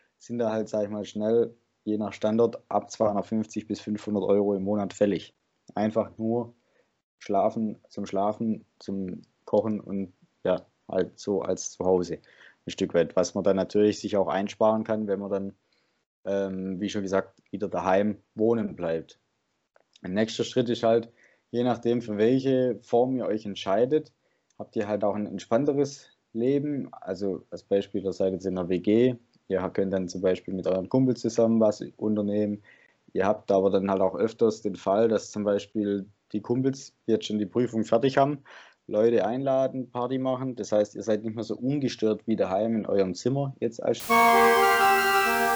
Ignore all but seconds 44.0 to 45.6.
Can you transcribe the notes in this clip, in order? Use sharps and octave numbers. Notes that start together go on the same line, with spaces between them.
A#3 C#6
C6
G4
C6
G4
F6
G4 E6
F6
G4
E6
A#3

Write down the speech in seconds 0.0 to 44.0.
sind da halt, sag ich mal, schnell je nach Standort ab 250 bis 500 Euro im Monat fällig. Einfach nur schlafen, zum Schlafen, zum Kochen und ja, halt so als Zuhause ein Stück weit, was man dann natürlich sich auch einsparen kann, wenn man dann, ähm, wie schon gesagt, wieder daheim wohnen bleibt. Ein nächster Schritt ist halt, je nachdem, für welche Form ihr euch entscheidet, habt ihr halt auch ein entspannteres Leben. Also als Beispiel, ihr seid jetzt in einer WG, ihr könnt dann zum Beispiel mit euren Kumpels zusammen was unternehmen. Ihr habt aber dann halt auch öfters den Fall, dass zum Beispiel die Kumpels jetzt schon die Prüfung fertig haben Leute einladen, Party machen. Das heißt, ihr seid nicht mehr so ungestört wie daheim in eurem Zimmer, jetzt als